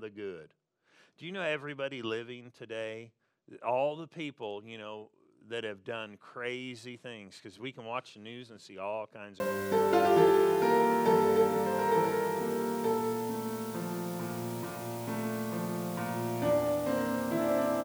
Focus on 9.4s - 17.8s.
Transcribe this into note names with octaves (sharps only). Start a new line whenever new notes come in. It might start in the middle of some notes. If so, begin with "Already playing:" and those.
Already playing: G2 C5
G3 A4
F4
G4
E3 A4
A#3 A#4
G2 A4
A4
G3
C5
A#4
E3 A4
A#4
A#3
A#2 A4
A3
F3
A#2
A#2
A3
F3
A#2
E2 D4
A#3 C4
E3 E4
D4
C4
D4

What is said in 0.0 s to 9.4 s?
the good. Do you know everybody living today, all the people, you know, that have done crazy things because we can watch the news and see all kinds